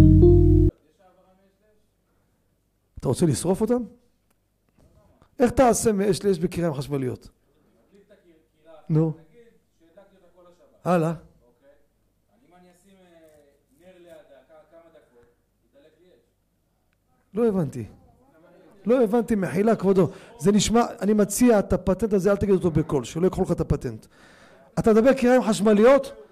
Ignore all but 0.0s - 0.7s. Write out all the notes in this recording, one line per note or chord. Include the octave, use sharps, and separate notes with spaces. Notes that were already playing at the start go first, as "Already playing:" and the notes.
Already playing: G1 F#2 D3 D#4
F4